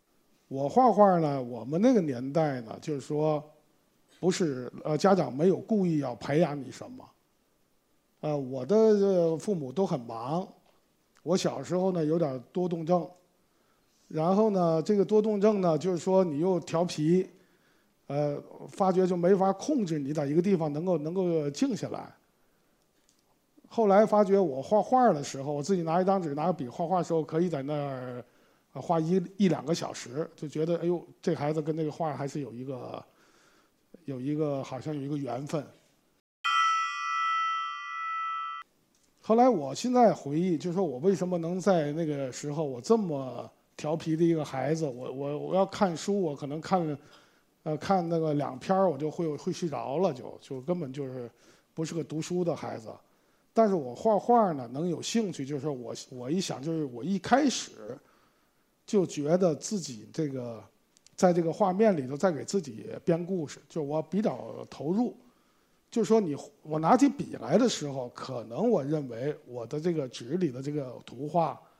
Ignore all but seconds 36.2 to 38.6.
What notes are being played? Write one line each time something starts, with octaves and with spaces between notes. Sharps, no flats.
D6 E6 F6 B6 D#7 G7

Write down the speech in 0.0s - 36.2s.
我画画呢，我们那个年代呢，就是说，不是呃，家长没有故意要培养你什么。呃，我的父母都很忙，我小时候呢有点多动症，然后呢，这个多动症呢，就是说你又调皮，呃，发觉就没法控制你在一个地方能够能够静下来。后来发觉我画画的时候，我自己拿一张纸、拿个笔画画的时候，可以在那儿画一一两个小时，就觉得哎呦，这孩子跟那个画还是有一个有一个好像有一个缘分。